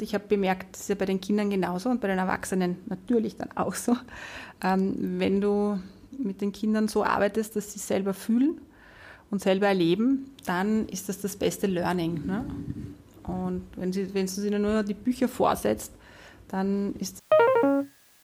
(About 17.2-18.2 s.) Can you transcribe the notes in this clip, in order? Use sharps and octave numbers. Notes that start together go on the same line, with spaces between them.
D#5
A#4
C5
A#4
C#4